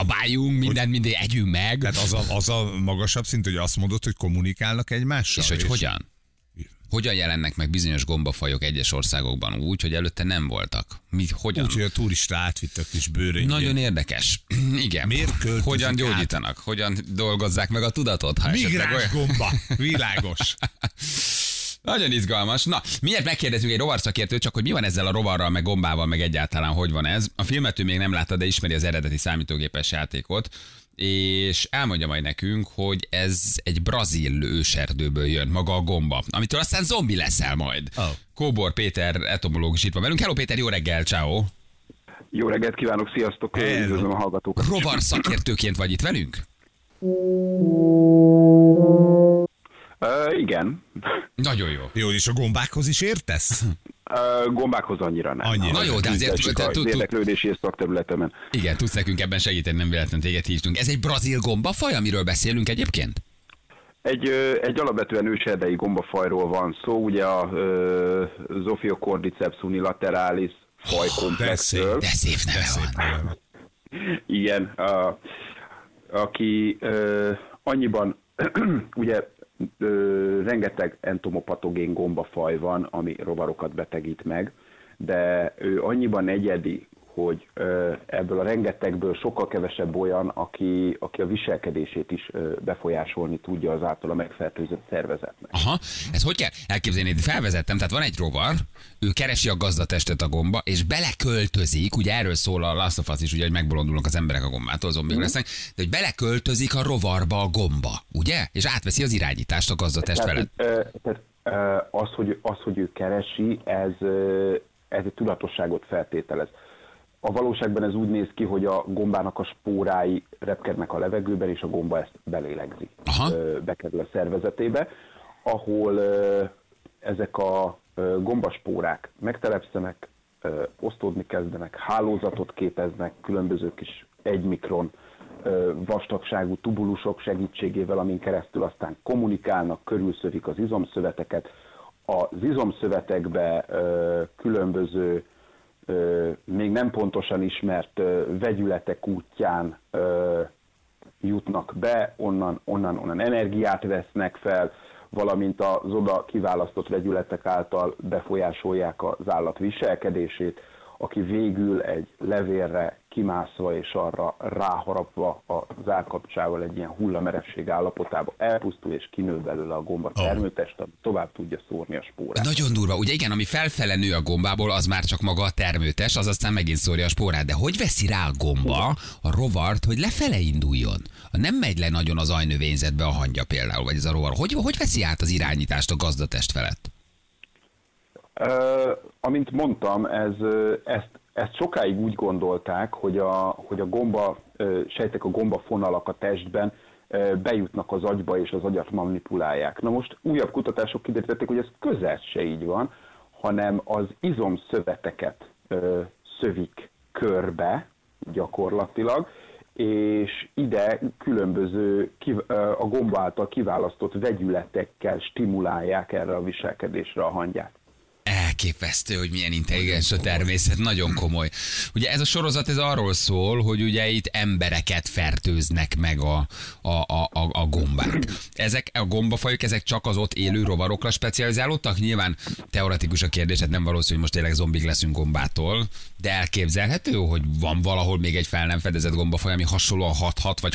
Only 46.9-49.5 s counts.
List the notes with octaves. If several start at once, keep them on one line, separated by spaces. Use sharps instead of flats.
F#3
E3
F3